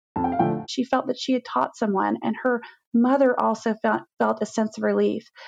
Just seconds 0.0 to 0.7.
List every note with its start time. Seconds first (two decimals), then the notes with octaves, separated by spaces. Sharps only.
0.16 F2 A5
0.24 G5
0.32 F5
0.39 D3 F3 A3 G5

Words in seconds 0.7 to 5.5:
She felt that she had taught someone, and her mother also felt, felt a sense of relief